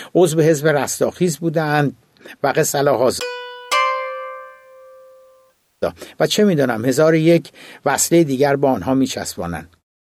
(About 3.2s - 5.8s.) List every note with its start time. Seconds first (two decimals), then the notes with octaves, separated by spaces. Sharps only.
3.21 B4
3.72 C5 D5 C6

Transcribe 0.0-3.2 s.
عضو حزب رستاخیز بودند و قصه